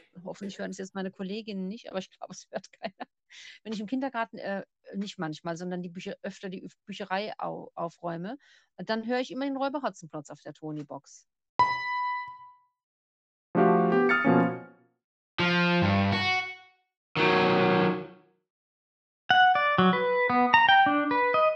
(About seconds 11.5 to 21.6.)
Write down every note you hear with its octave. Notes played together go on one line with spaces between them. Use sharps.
B5
F3 A3 D4 F#4 G4 F5
B3 G4
D#6 F6 A6 C#7
B2 F3 A#3 C#4
F3
G2
F#4
D#3 F#3
F#5
D5
F#3
B4
B3
A#5
G5
D4
B4
D#5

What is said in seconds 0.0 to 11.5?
hoffentlich hören es jetzt meine Kolleginnen nicht, aber ich glaube, es hört keiner. Wenn ich im Kindergarten, äh, nicht manchmal, sondern die Bücher, öfter die Bücherei au, aufräume, dann höre ich immer den Räuber Hotzenplotz auf der Tony-Box.